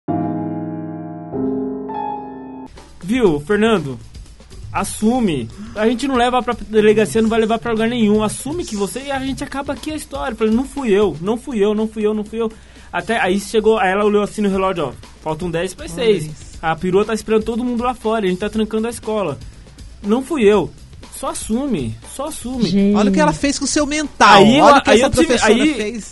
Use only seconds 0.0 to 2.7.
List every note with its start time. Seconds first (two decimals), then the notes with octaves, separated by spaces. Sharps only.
0.08 G#2 E3 B3 F5
1.32 C2 C3 G#3 C4
1.89 A5
1.94 G#5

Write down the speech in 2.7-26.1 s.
Viu, Fernando, assume. A gente não leva pra delegacia, não vai levar pra lugar nenhum. Assume que você e a gente acaba aqui a história. falei, não fui eu, não fui eu, não fui eu, não fui eu. Até aí chegou, aí ela olhou assim no relógio, ó. Faltam 10 para 6. A perua tá esperando todo mundo lá fora, a gente tá trancando a escola. Não fui eu. Só assume, só assume. Gente. Olha o que ela fez com o seu mental. Aí, Olha o que aí essa professora aí, fez.